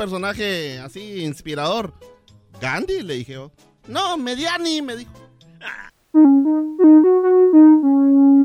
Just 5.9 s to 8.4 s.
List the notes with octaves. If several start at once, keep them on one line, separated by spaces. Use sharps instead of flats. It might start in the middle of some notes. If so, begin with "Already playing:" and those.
D#4
C#4
D#4
F#4
D#4
F#4
F#4
D#4
C#4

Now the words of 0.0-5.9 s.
personaje así inspirador. Gandhi, le dije yo. No, Mediani, me dijo.